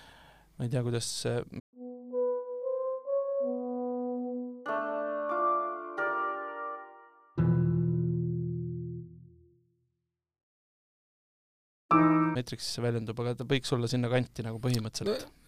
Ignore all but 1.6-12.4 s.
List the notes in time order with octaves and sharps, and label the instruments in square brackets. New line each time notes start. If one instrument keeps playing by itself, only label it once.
[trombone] B3
B4
C5
C#5
B3
[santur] A3 D4
F4 D6
G4 A#4 D5
[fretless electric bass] E2 B2 E3 F3
[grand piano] E3 D6 E6 [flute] D#4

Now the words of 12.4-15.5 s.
see väljendub, aga ta võiks olla sinna kanti nagu põhimõtteliselt no,.